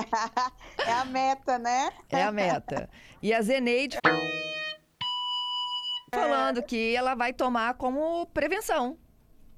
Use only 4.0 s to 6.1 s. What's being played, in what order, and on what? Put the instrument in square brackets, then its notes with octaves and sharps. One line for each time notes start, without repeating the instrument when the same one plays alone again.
[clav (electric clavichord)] E2 D#3 B3 [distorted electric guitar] D#5
[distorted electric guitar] B5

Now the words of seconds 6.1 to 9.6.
falando que ela vai tomar como prevenção.